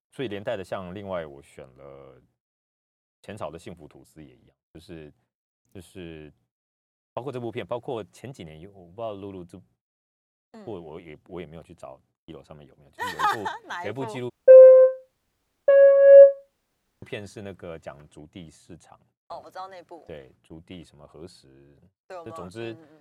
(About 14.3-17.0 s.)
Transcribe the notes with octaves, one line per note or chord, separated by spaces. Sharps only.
C5
C#5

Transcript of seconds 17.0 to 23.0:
片是那个讲竹地市场，哦，我知道那部，对竹地什么何时，对，总之